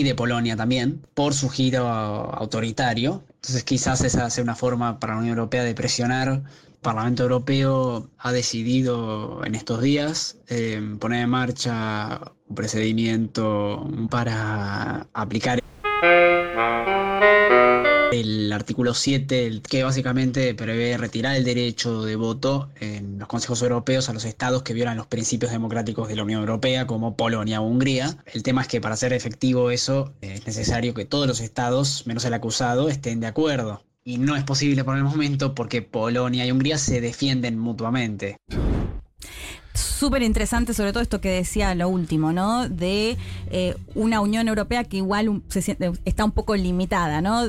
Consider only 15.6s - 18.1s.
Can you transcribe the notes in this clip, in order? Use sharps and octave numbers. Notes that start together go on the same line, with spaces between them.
G#4
F3
A#2
G3
G#3
B2
D4